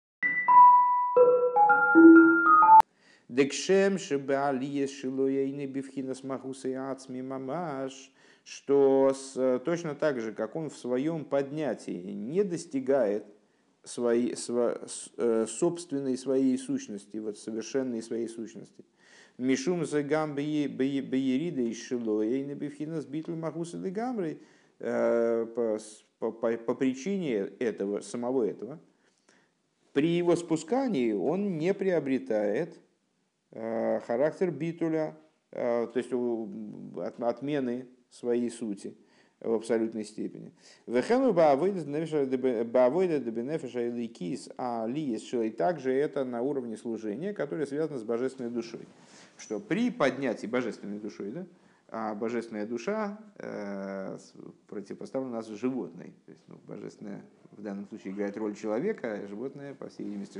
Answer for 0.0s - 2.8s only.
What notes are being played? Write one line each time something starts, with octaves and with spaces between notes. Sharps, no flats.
B6
B5
B4
G#5
F6
E4
F6
D#6
A5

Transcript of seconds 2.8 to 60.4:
Декшем шебалиес шилуейны бифхина смахуса и ацми мамаш, что с, точно так же, как он в своем поднятии не достигает своей, сво, э, собственной своей сущности, вот совершенной своей сущности– Мишум за гам беерида и шилоя и набивхина с битл махуса гамры э, по, по, по причине этого, самого этого, при его спускании он не приобретает э, характер битуля, э, то есть отмены своей сути в абсолютной степени. Вехену баавойда дебенефеша или кис, а ли и также это на уровне служения, которое связано с божественной душой что при поднятии божественной душой, да, а божественная душа э, противопоставлена нас животной. То есть, ну, божественная в данном случае играет роль человека, а животное, по всей видимости,